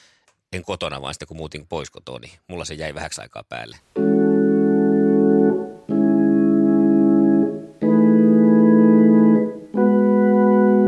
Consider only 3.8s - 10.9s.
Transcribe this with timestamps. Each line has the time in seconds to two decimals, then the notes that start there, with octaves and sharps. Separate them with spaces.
3.96 E3 G#3 C#4 F#4 A4
5.89 D#3 G#3 C#4 E4 G#4
7.82 E3 A3 D#4 G#4 B4
9.74 G#3 B3 F#4 B4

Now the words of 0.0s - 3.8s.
En kotona, vaan sitten kun muutin pois kotoa, niin mulla se jäi vähäksi aikaa päälle.